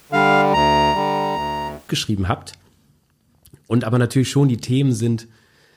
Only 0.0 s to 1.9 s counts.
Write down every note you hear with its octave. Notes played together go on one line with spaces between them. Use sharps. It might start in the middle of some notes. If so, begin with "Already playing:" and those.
D3 G3 F5
D2 A#5
D3 G3
D2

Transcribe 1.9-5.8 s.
geschrieben habt und aber natürlich schon die Themen sind,